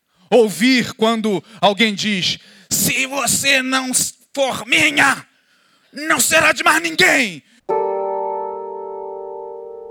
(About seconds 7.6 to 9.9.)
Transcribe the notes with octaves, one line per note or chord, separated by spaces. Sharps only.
G3 A#3 A4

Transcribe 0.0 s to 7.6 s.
ouvir quando alguém diz: se você não for minha, não será de mais ninguém.